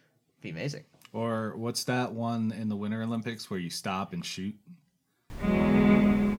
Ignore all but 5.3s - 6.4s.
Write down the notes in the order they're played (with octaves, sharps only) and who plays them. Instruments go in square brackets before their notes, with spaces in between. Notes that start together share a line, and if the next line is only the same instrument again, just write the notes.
[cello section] E2 D3 F#3 G#3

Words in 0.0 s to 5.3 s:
be amazing. Or what's that one in the Winter Olympics where you stop and shoot?